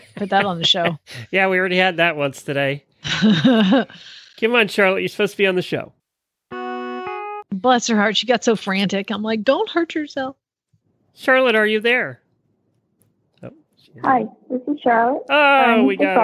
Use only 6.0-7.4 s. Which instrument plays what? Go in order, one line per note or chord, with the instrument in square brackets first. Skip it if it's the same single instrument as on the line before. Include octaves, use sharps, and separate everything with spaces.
[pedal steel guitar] B3 [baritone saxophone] F#4
[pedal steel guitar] G#4